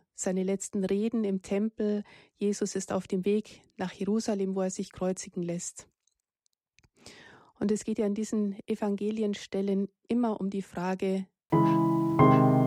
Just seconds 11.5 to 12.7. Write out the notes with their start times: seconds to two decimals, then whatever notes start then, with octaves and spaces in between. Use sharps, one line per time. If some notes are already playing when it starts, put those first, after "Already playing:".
11.52 C#3 E3 G#3 B5
12.19 C3 D#3 G#3 C6